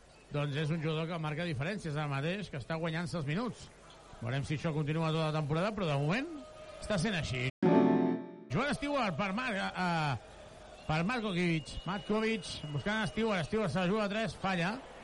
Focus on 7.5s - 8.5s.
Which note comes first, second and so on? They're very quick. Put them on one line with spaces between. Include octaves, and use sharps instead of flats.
F#3 F3 D4 A3 C3